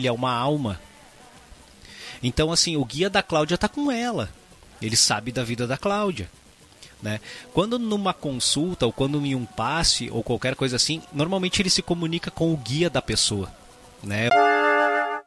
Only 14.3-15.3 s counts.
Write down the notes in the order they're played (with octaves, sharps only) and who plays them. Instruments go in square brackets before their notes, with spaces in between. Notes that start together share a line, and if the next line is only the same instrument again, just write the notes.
[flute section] D4 G#4 [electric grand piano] F5